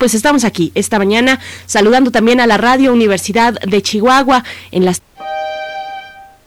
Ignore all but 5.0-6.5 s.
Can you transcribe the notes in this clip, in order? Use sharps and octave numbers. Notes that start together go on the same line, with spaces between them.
D#5 G5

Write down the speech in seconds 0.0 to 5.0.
Pues estamos aquí esta mañana saludando también a la Radio Universidad de Chihuahua en las